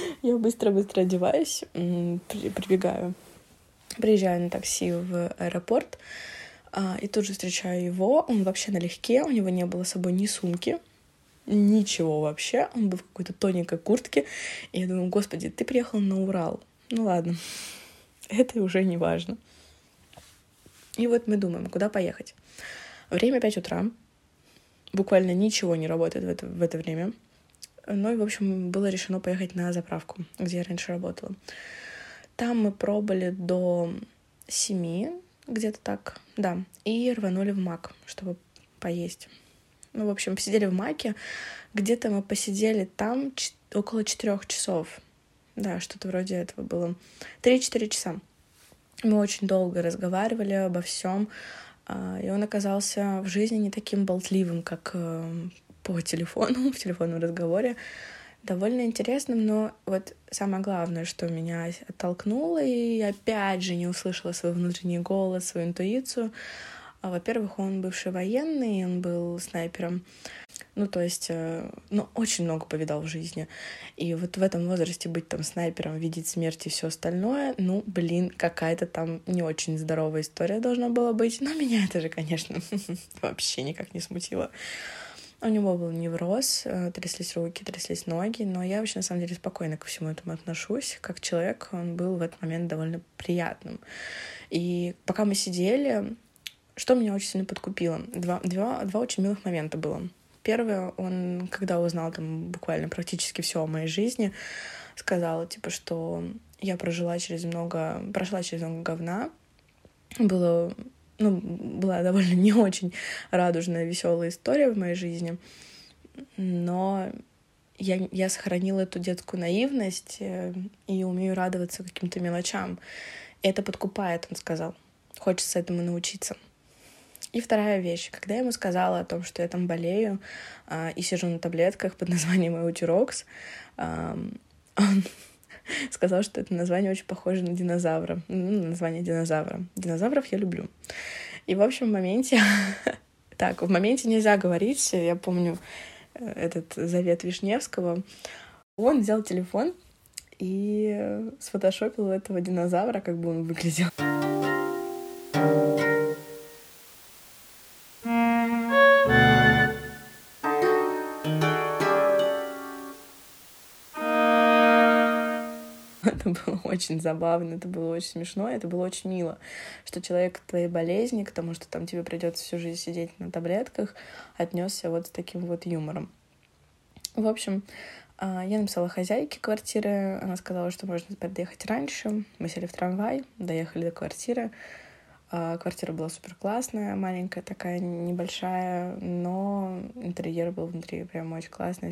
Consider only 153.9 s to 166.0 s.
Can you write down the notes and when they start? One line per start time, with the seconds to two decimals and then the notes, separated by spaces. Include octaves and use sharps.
153.98 D3 F4 A#5
154.22 G4
154.42 C4 F4 A#5 C6
155.34 D3 D#3 G3 C#4
155.77 A#4 C5 F#5 B5 C6
158.05 A#3
158.70 C#5
159.06 D2 B2 A4 F#5 A6
160.43 D3 D#4 A5
160.62 F#4 A4 D#5 G5
161.24 D#3
161.41 F#4 G#4 A4 D5 G5
161.80 G3 C#4 G4 G#4 D5 E5
162.19 F#5
163.99 A#3 D#4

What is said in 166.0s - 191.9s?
Это было очень забавно, это было очень смешно, это было очень мило, что человек к твоей болезни, к тому, что там тебе придется всю жизнь сидеть на таблетках, отнесся вот с таким вот юмором. В общем, а, я написала хозяйке квартиры, она сказала, что можно подъехать раньше. Мы сели в трамвай, доехали до квартиры. А, квартира была супер классная, маленькая такая, небольшая, но интерьер был внутри прям очень классный,